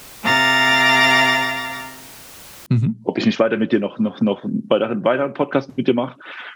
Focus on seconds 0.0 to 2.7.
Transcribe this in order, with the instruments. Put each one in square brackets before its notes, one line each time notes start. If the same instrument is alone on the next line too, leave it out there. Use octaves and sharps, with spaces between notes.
[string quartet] C3 F5 A#5 D6 A6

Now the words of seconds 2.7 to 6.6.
mh. ob ich nicht weiter mit dir noch, noch, noch weiteren, weiteren Podcast mit dir mache.